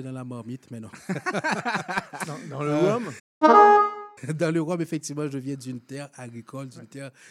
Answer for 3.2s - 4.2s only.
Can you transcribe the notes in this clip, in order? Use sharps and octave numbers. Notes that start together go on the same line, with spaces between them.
D#4
A#3
G#4